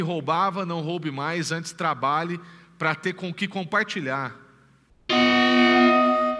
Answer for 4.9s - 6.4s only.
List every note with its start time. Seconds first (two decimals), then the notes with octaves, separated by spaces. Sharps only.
5.10 B3 F4 D#5 F#5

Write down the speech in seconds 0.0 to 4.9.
roubava, não roube mais, antes trabalhe para ter com que compartilhar.